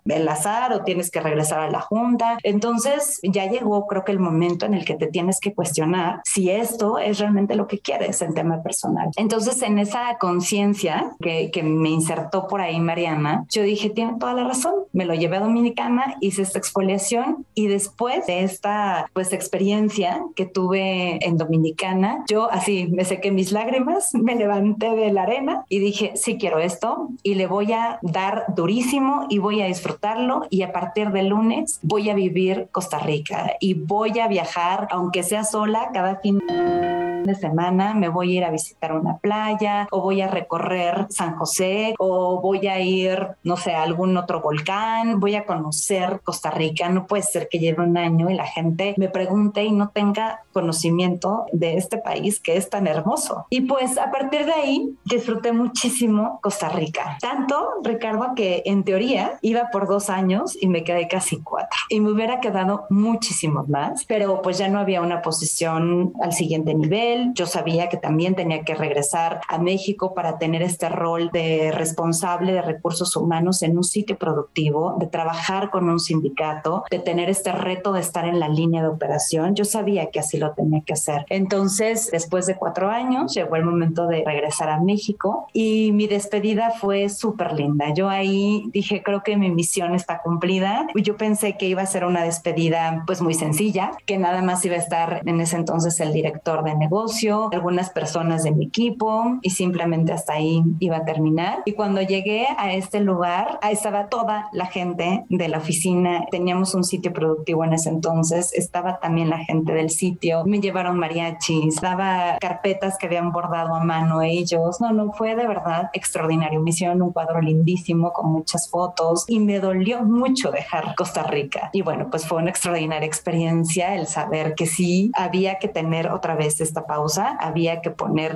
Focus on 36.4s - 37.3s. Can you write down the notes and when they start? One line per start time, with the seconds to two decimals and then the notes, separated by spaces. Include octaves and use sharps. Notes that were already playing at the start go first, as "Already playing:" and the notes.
Already playing: F4
36.49 F3 F5
36.67 F3 F5
36.83 F4
37.01 F4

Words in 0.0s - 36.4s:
enlazar o tienes que regresar a la junta. Entonces ya llegó, creo que el momento en el que te tienes que cuestionar si esto es realmente lo que quieres en tema personal. Entonces, en esa conciencia que, que me insertó por ahí Mariana, yo dije, tiene toda la razón. Me lo llevé a Dominicana, hice esta exfoliación y después de esta pues experiencia que tuve en Dominicana, yo así me sequé mis lágrimas, me levanté de la arena y dije, sí quiero esto y le voy a dar durísimo y voy a disfrutarlo y a partir del lunes voy a vivir Costa Rica y voy a viajar, aunque sea sola, cada fin